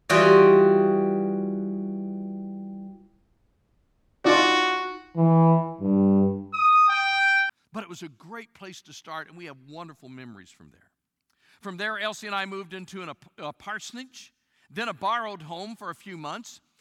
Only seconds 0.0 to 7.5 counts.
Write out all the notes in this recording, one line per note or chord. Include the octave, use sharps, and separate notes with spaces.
E3 G3 F4 F#4 D#5 G5
D#4 F4 F#4 D5
E3
G2
D#6
G5